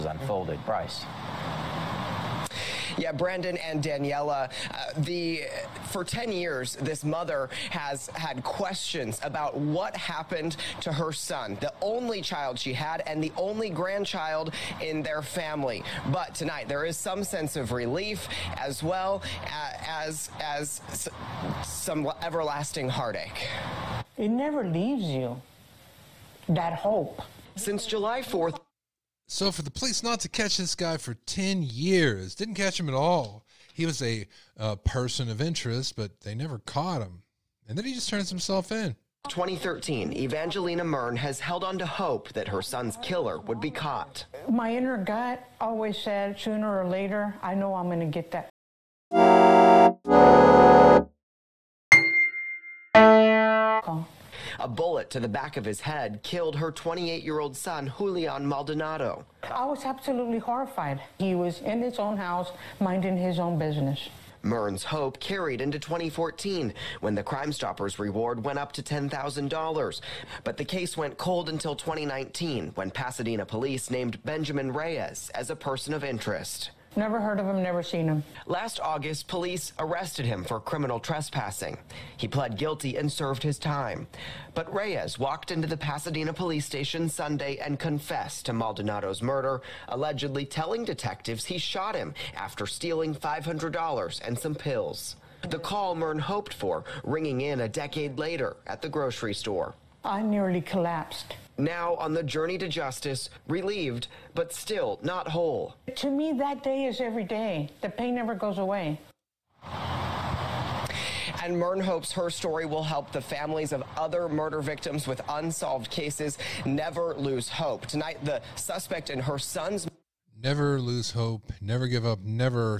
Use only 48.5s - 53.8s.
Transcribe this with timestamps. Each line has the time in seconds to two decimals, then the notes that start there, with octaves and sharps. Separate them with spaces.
49.14 F#3 A#3 E4 G4 F5
50.07 D2 F#3 B3 D4 G#4
51.92 C7
52.95 A3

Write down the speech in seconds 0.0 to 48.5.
is unfolded. Bryce. Yeah, Brandon and Daniela, uh, the for 10 years, this mother has had questions about what happened to her son, the only child she had and the only grandchild in their family. But tonight, there is some sense of relief as well as as some everlasting heartache. It never leaves you. That hope. Since July 4th, so for the police not to catch this guy for 10 years, didn't catch him at all. He was a uh, person of interest, but they never caught him. And then he just turns himself in. 2013, Evangelina Mern has held on to hope that her son's killer would be caught. My inner gut always said sooner or later, I know I'm going to get that